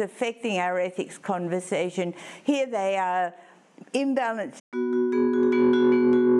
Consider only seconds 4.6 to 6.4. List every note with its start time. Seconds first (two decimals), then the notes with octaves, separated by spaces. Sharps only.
4.73 B3 F#4
4.93 F#4
5.12 B3 G#4
5.33 F#4
5.43 G#4
5.52 B3 F#4
5.73 F#4
5.92 B3
6.13 F#4